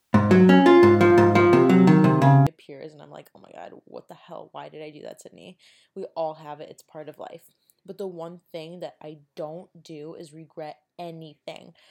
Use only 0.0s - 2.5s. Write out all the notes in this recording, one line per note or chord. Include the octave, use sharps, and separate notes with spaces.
G#2
F#3
C#4
F4
G#2
F3
G#2
F3
C3
F#3
D#3
C3
C#3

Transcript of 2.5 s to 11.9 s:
appears, and I'm like, oh my God, what the hell? Why did I do that, Sydney? We all have it, it's part of life. But the one thing that I don't do is regret anything.